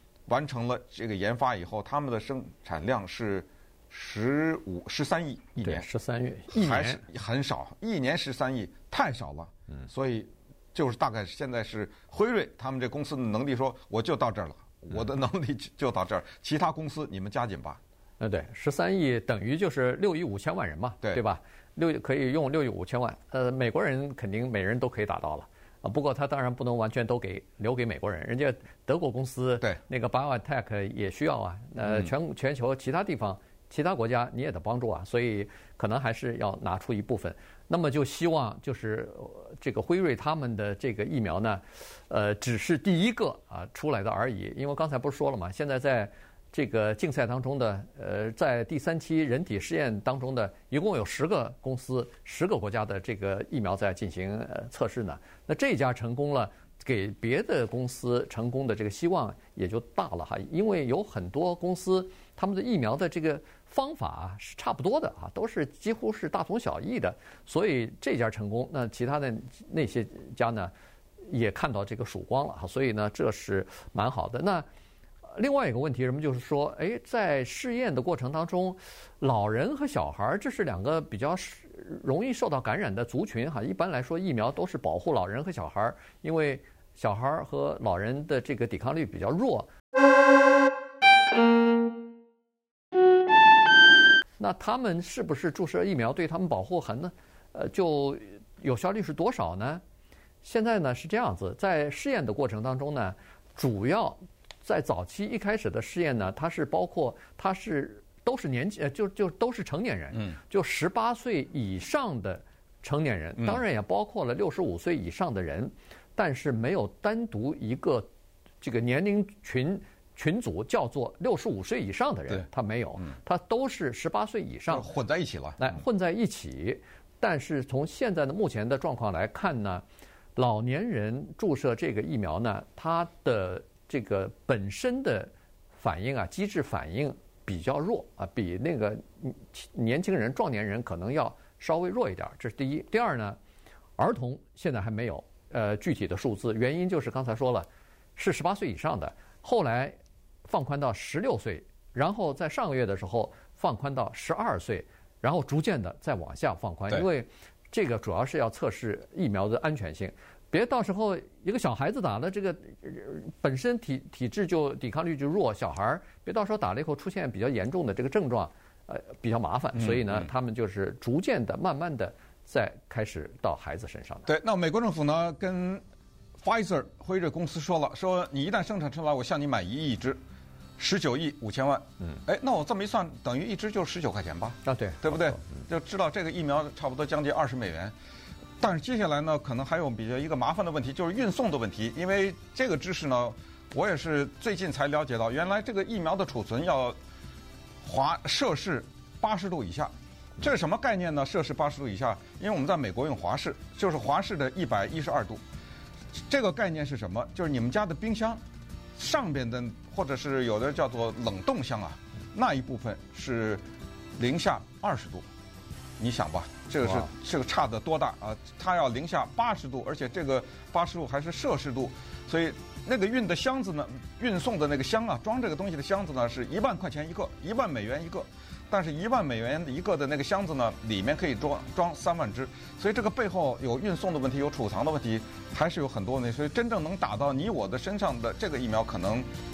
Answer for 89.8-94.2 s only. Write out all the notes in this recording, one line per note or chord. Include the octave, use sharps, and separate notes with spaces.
C#4 C5
G5
A#3
F#4
A5
G6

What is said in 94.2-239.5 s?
那他们是不是注射疫苗对他们保护很呢？呃，就有效率是多少呢？现在呢是这样子，在试验的过程当中呢，主要在早期一开始的试验呢，它是包括它是。都是年纪呃，就就都是成年人，嗯，就十八岁以上的成年人，当然也包括了六十五岁以上的人，但是没有单独一个这个年龄群群组叫做六十五岁以上的人，他没有，他都是十八岁以上混在一起了，来混在一起。但是从现在的目前的状况来看呢，老年人注射这个疫苗呢，它的这个本身的反应啊，机制反应。比较弱啊，比那个年轻人、壮年人可能要稍微弱一点，这是第一。第二呢，儿童现在还没有呃具体的数字，原因就是刚才说了，是十八岁以上的，后来放宽到十六岁，然后在上个月的时候放宽到十二岁，然后逐渐的再往下放宽，因为这个主要是要测试疫苗的安全性。别到时候一个小孩子打了这个，本身体体质就抵抗力就弱，小孩儿别到时候打了以后出现比较严重的这个症状，呃，比较麻烦。所以呢，他们就是逐渐的、慢慢的在开始到孩子身上的。对，那美国政府呢，跟 Pfizer 辉瑞公司说了，说你一旦生产出来，我向你买一亿只，十九亿五千万。嗯，哎，那我这么一算，等于一支就十九块钱吧？啊，对，对不对？就知道这个疫苗差不多将近二十美元。但是接下来呢，可能还有比较一个麻烦的问题，就是运送的问题。因为这个知识呢，我也是最近才了解到，原来这个疫苗的储存要华摄氏八十度以下，这是什么概念呢？摄氏八十度以下，因为我们在美国用华氏，就是华氏的一百一十二度。这个概念是什么？就是你们家的冰箱上边的，或者是有的叫做冷冻箱啊，那一部分是零下二十度。你想吧，这个是这个差的多大啊？它要零下八十度，而且这个八十度还是摄氏度，所以那个运的箱子呢，运送的那个箱啊，装这个东西的箱子呢，是一万块钱一个，一万美元一个。但是一万美元一个的那个箱子呢，里面可以装装三万只，所以这个背后有运送的问题，有储藏的问题，还是有很多问题。所以真正能打到你我的身上的这个疫苗，可能